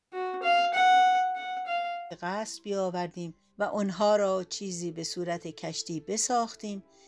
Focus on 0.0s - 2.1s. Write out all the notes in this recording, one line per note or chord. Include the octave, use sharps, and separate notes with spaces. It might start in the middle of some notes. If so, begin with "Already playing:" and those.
F#4
F5
F#5
F#5
F5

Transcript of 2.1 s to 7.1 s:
قصر بیاوردیم و آنها را چیزی به صورت کشتی بساختیم